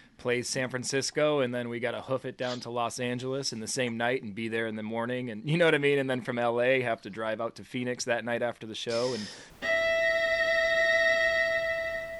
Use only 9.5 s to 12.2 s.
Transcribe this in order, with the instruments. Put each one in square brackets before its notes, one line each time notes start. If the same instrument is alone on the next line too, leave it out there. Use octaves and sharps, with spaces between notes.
[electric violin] E5 A#6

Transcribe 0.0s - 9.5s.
played San Francisco, and then we got to hoof it down to Los Angeles in the same night and be there in the morning, and you know what I mean. And then from L.A. have to drive out to Phoenix that night after the show and